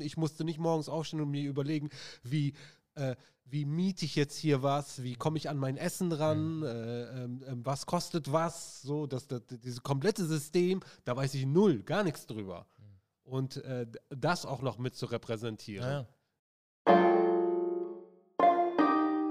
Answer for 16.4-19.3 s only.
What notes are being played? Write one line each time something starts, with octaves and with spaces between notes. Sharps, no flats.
F#3 G#3 F4 A4 G5
F4 F5
D#4 G4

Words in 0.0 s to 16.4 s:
Ich musste nicht morgens aufstehen und mir überlegen, wie, äh, wie miete ich jetzt hier was, wie komme ich an mein Essen ran, äh, ähm, ähm, was kostet was, so, das, das, dieses komplette System, da weiß ich null, gar nichts drüber. Und äh, das auch noch mit zu repräsentieren. Ja.